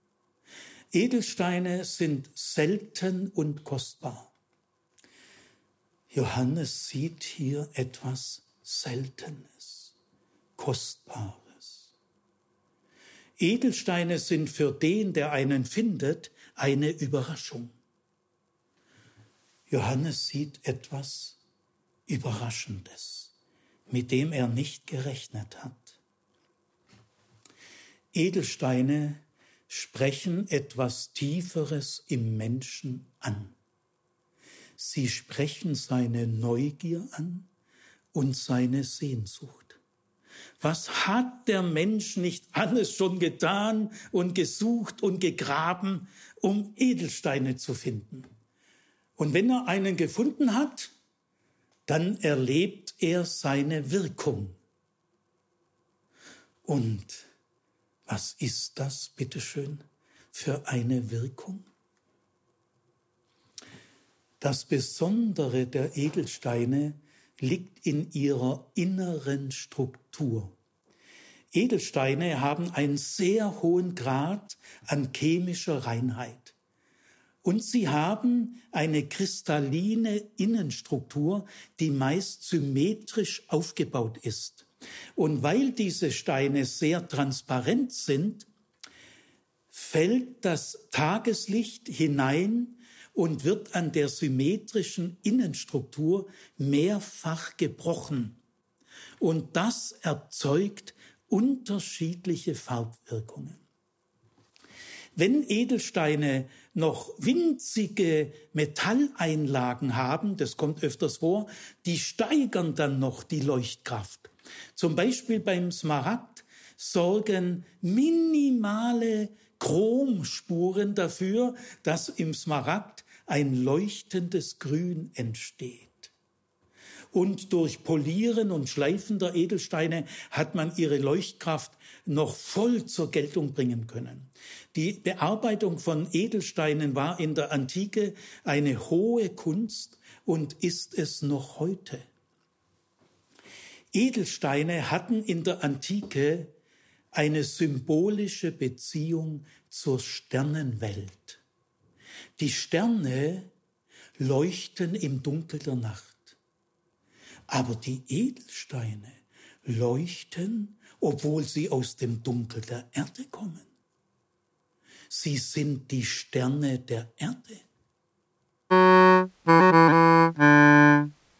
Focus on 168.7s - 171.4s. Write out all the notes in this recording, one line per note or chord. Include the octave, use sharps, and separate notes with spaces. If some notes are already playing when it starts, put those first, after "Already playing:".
Already playing: F#3
E3
F#3
E3
D3
E3
D3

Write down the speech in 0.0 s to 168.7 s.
Edelsteine sind selten und kostbar. Johannes sieht hier etwas Seltenes, Kostbares. Edelsteine sind für den, der einen findet, eine Überraschung. Johannes sieht etwas Überraschendes, mit dem er nicht gerechnet hat. Edelsteine sprechen etwas Tieferes im Menschen an. Sie sprechen seine Neugier an und seine Sehnsucht. Was hat der Mensch nicht alles schon getan und gesucht und gegraben, um Edelsteine zu finden? Und wenn er einen gefunden hat, dann erlebt er seine Wirkung. Und was ist das, bitteschön, für eine Wirkung? Das Besondere der Edelsteine liegt in ihrer inneren Struktur. Edelsteine haben einen sehr hohen Grad an chemischer Reinheit. Und sie haben eine kristalline Innenstruktur, die meist symmetrisch aufgebaut ist. Und weil diese Steine sehr transparent sind, fällt das Tageslicht hinein und wird an der symmetrischen Innenstruktur mehrfach gebrochen. Und das erzeugt unterschiedliche Farbwirkungen. Wenn Edelsteine noch winzige Metalleinlagen haben, das kommt öfters vor, die steigern dann noch die Leuchtkraft. Zum Beispiel beim Smaragd sorgen minimale Chromspuren dafür, dass im Smaragd ein leuchtendes Grün entsteht. Und durch Polieren und Schleifen der Edelsteine hat man ihre Leuchtkraft noch voll zur Geltung bringen können. Die Bearbeitung von Edelsteinen war in der Antike eine hohe Kunst und ist es noch heute. Edelsteine hatten in der Antike eine symbolische Beziehung zur Sternenwelt. Die Sterne leuchten im Dunkel der Nacht. Aber die Edelsteine leuchten, obwohl sie aus dem Dunkel der Erde kommen. sie sind die Sterne der Erde.